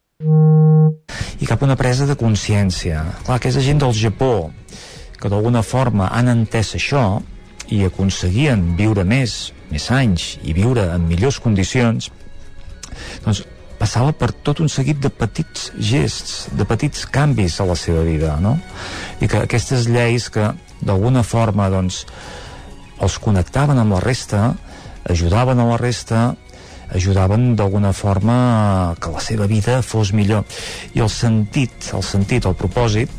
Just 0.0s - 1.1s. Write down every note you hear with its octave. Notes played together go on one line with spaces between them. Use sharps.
D#3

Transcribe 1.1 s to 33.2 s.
i cap a una presa de consciència. Clar, aquesta gent del Japó que d'alguna forma han entès això i aconseguien viure més, més anys i viure en millors condicions, doncs passava per tot un seguit de petits gests, de petits canvis a la seva vida, no? I que aquestes lleis que d'alguna forma doncs els connectaven amb la resta ajudaven a la resta ajudaven d'alguna forma que la seva vida fos millor i el sentit, el sentit, el propòsit